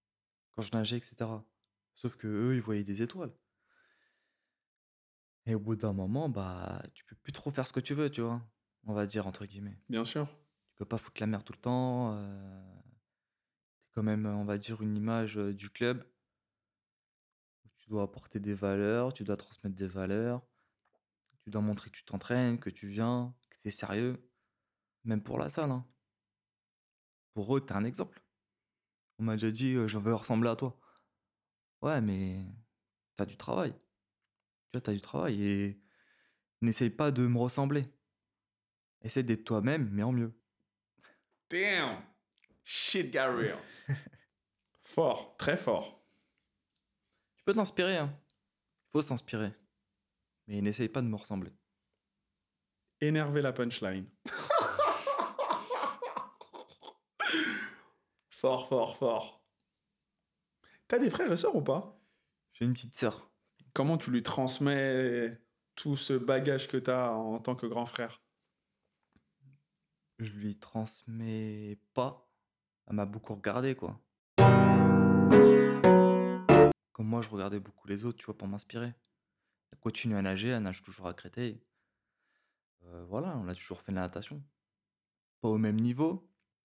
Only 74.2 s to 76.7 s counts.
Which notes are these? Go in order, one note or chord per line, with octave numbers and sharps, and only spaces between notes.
G2 B2 D#3 G3
C#3 G#3 B3
F#3 B3
D2 F#3 D4 F4 A4